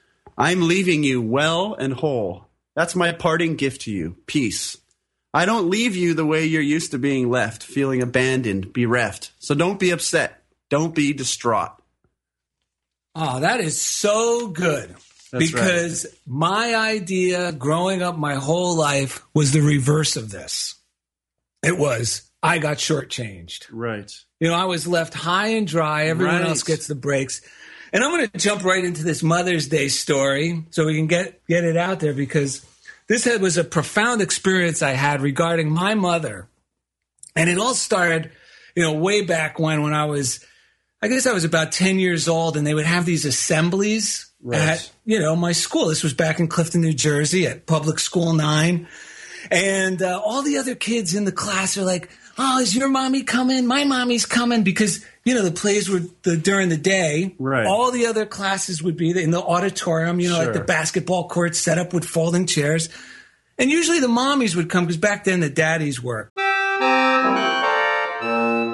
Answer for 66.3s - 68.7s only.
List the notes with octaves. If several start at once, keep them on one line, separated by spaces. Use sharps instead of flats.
G4 D6 E6
C4 G#5 A#5 D6 E6
F3 G3 A#3 C4 E4
G5 C#6 F#6
A4 C5 D5 F5 A#5
A#2 E6